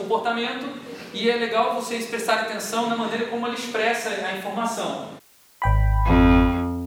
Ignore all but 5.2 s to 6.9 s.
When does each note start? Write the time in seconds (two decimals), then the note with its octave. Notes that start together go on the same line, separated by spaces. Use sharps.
5.62 G#1 G5 B5
6.05 F2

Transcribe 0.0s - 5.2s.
comportamento e é legal vocês prestarem atenção na maneira como ele expressa a informação.